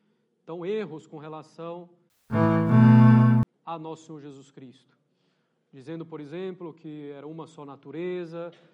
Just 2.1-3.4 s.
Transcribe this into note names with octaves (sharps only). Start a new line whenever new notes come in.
A2 E3
B2 A3